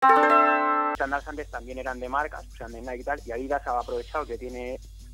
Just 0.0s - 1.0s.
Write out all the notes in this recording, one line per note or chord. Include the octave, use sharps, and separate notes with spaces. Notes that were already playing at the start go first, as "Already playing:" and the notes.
C4
A4
D4
C5
E5